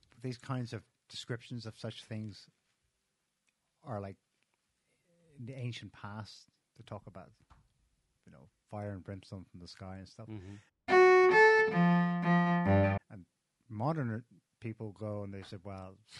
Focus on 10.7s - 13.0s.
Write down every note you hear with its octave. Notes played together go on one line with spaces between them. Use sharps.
F#4
A4
F3
F3
G2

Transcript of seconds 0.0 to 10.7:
these kinds of descriptions of such things are like in the ancient past, to talk about, you know, fire and brimstone from the sky and stuff, Mhm.